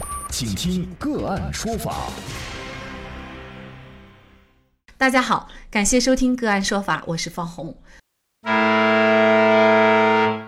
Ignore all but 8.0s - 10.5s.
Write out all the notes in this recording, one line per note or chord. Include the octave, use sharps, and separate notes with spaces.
A2 E4 A#4